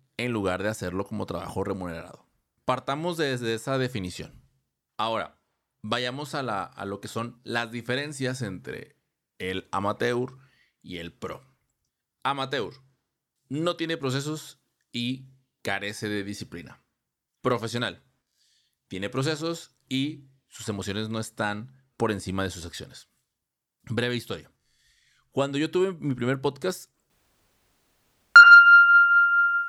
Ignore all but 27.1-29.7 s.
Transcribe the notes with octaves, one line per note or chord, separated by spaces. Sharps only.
F6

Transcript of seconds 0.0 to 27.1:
en lugar de hacerlo como trabajo remunerado. Partamos desde esa definición. Ahora, vayamos a, a lo que son las diferencias entre el amateur y el pro. Amateur no tiene procesos y carece de disciplina. Profesional tiene procesos y sus emociones no están por encima de sus acciones. Breve historia. Cuando yo tuve mi primer podcast,